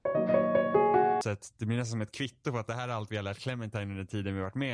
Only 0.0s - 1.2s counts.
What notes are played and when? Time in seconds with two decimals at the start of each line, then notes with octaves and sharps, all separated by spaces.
0.05 C#5
0.14 D#3 F#3 A#3 D#5
0.29 D#5
0.34 C#5
0.55 C#5
0.74 G#4
0.94 F#4